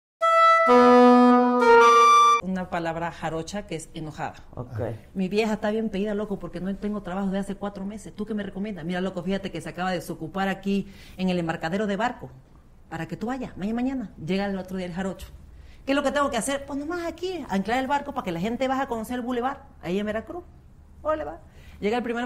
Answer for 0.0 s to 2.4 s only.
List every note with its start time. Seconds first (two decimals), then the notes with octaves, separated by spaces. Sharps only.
0.22 E5
0.68 B3
1.61 A#4
1.80 D6